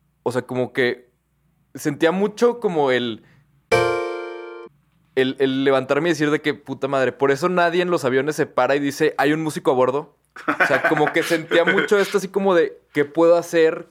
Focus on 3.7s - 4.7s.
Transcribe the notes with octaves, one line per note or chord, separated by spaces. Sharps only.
F4 A4 A#4 C5 D5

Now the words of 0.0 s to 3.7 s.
O sea, como que sentía mucho como el